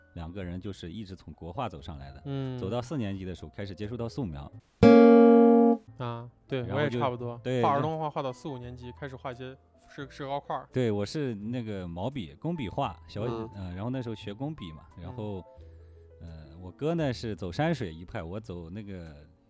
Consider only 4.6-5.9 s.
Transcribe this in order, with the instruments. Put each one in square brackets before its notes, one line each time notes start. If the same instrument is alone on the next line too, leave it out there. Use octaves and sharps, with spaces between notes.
[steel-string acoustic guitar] A#3 C#4